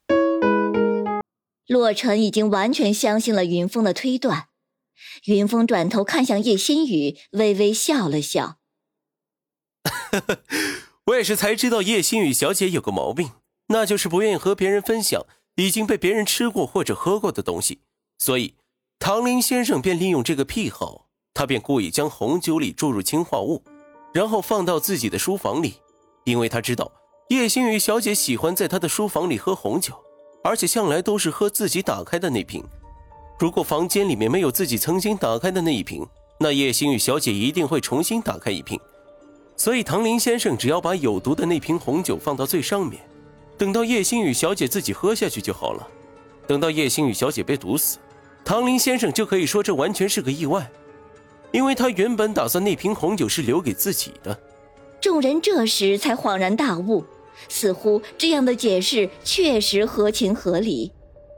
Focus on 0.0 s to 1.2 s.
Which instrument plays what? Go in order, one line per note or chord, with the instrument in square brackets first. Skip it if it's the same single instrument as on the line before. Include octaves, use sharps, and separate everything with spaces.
[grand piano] E4 [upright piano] C#5
[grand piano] G#3 [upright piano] B4
[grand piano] G#3 [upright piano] A#4
[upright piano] G#4